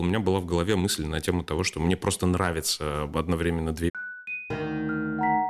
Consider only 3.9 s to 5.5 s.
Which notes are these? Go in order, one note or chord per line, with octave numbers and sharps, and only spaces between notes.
F#6
D#7
D2 D#3
F6
F#5 A#5 B6